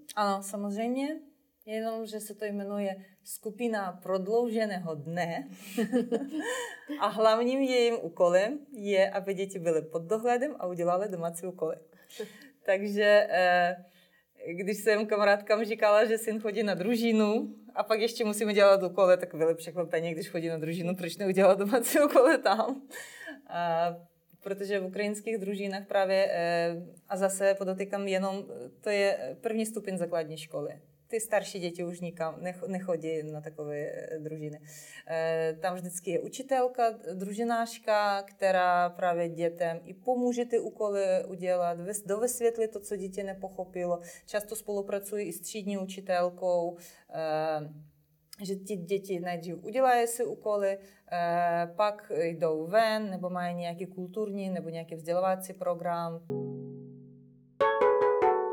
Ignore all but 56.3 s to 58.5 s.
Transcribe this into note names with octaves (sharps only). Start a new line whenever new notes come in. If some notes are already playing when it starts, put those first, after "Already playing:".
Already playing: C#3 F#3 B3 G#4
A4 C#5
G#4 B4
G#4 B4
F#4 A4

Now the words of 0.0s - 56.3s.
Ano, samozřejmě. Jenom, že se to jmenuje skupina prodlouženého dne a hlavním jejím úkolem je, aby děti byly pod dohledem a udělali domácí úkoly. Takže eh, když jsem kamarádkám říkala, že syn chodí na družinu a pak ještě musíme dělat úkoly, tak byly překvapení, když chodí na družinu, proč neudělat domácí úkoly tam. A protože v ukrajinských družinách právě, eh, a zase podotýkám jenom, to je první stupeň základní školy ty starší děti už nikam nechodí na takové eh, družiny. Eh, tam vždycky je učitelka, družinářka, která právě dětem i pomůže ty úkoly udělat, dovysvětlit to, co dítě nepochopilo. Často spolupracují i s třídní učitelkou, eh, že ti děti nejdřív udělají si úkoly, pak jdou ven, nebo mají nějaký kulturní nebo nějaký vzdělávací program.